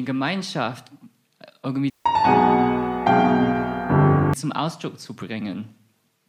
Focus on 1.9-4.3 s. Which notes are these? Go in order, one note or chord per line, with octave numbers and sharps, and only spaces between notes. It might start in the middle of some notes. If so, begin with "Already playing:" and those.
A#5
A5
B1 B2 G#3 F#5 G#5
B1 B2 G#3 F5 G5
G1 F2 D3 G3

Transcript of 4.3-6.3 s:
zum Ausdruck zu bringen.